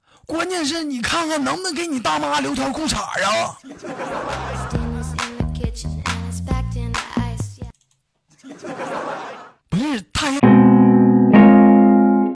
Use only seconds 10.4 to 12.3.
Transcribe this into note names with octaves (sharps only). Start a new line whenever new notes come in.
B2 G#3 C4
G#3 C4 F4 A#4 C#5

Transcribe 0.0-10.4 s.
关键是你看看能不能给你大妈留条裤衩啊？不是。